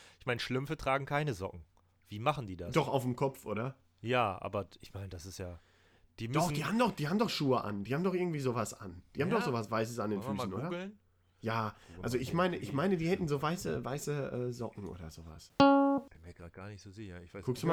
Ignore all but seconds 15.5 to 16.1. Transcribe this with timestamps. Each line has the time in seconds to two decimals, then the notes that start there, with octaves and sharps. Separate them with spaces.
15.60 C#4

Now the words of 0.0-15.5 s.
Ich meine, Schlümpfe tragen keine Socken. Wie machen die das? Doch auf dem Kopf, oder? Ja, aber ich meine, das ist ja. Die müssen. Doch, die haben doch, die haben doch Schuhe an. Die haben doch irgendwie sowas an. Die haben Ja? doch sowas Weißes an den Wollen Füßen, oder? Ja, also ich meine, ich meine, die hätten so weiße, weiße äh, Socken oder sowas.